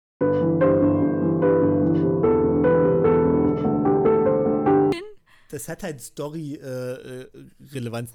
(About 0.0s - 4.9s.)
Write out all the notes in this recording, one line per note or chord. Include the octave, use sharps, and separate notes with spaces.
G1 B4
E3
G2 C5
G1
G1
E3
G2 B4
G1
E3
C3
E2 A4
E1
E3 B4
C3
E2 A4
E1
D3
D2
D3 G4
D2 A4
D3 C5
D2
D3 G4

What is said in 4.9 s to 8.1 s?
Halt, das hat halt Story-Relevanz.